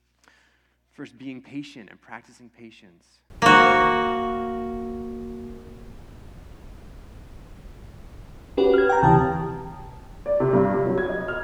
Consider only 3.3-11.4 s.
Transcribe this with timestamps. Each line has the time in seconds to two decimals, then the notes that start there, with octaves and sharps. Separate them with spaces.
3.42 A#3 F#4
8.57 C#4 F#4 G4 B4
8.74 F6 G#6
8.89 G5 A#5
9.02 D2 C3 E3 G4 A5
10.26 D5
10.40 C3
10.53 G2
10.73 C3
10.86 F#3
10.98 G#6
11.09 D#5
11.28 F6